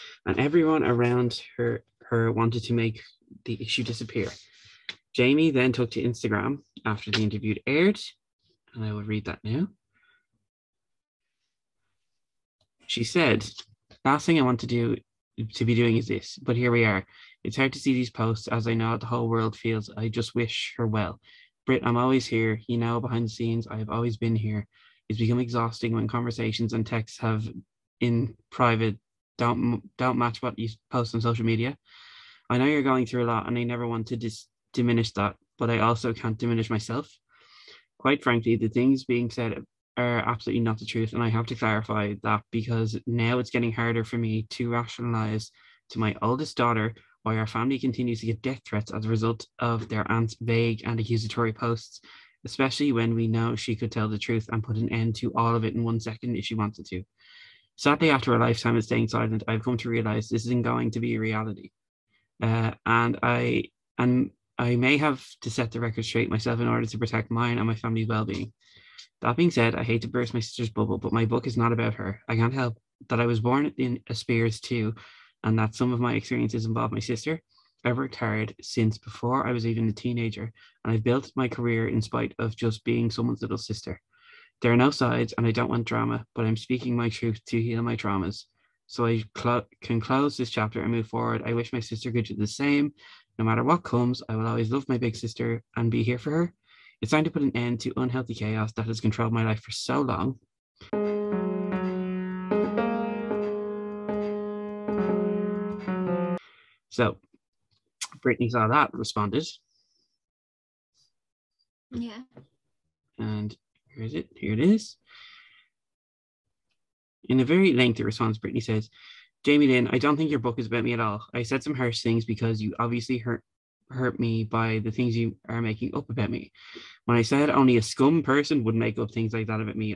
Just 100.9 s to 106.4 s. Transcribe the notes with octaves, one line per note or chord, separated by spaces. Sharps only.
G#3
F#3
F#3
G#3
G#3
A#3
G#3
G#3
G#3
F#3
G#3
F#3
F3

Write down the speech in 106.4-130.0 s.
So Britney saw that, responded, Yeah. and here is it. Here it is. In a very lengthy response, Britney says, Jamie Lynn, I don't think your book is about me at all. I said some harsh things because you obviously hurt hurt me by the things you are making up about me. When I said only a scum person would make up things like that about me,